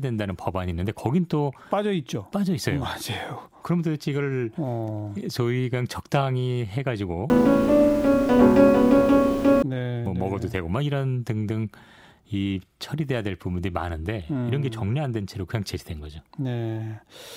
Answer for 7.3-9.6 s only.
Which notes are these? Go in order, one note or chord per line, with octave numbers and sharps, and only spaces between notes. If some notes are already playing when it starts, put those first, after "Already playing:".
Already playing: D2 C#3 E3 B3
C#4
D4
C#4
B3
C#2 B2 C#4
C#4
B3
C#4
C#4
C#4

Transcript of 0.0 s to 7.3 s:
된다는 법안이 있는데 거긴 또 빠져 있죠. 빠져 있어요. 맞아요. 그럼 도대체 이걸 어. 소위 그냥 적당히 해가지고